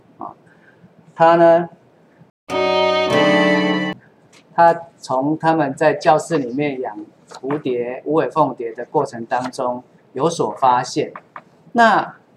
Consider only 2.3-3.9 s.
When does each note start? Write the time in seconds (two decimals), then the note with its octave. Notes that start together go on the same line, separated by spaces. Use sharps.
2.50 F#2 D#4 D5
3.10 D3 F#3 A3 C4 D#4 G#4 D5 B5